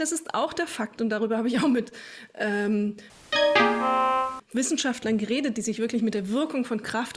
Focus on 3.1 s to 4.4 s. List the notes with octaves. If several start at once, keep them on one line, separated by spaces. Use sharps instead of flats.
D#4 D5 D#5 G#6
A#3 F4 G4 G#4
C4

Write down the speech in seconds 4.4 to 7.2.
Wissenschaftlern geredet, die sich wirklich mit der Wirkung von Kraft